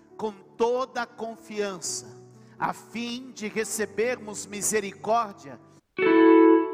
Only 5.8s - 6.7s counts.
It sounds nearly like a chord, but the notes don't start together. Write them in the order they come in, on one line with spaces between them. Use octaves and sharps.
F#4 A4 E4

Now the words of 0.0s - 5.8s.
com toda a confiança, a fim de recebermos misericórdia